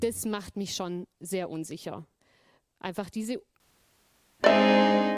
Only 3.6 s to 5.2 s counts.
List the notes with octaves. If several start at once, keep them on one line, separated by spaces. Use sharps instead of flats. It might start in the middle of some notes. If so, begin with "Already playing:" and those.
G#3 C4 D4 D#4 G#4 D5 E5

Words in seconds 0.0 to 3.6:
Das macht mich schon sehr unsicher. Einfach diese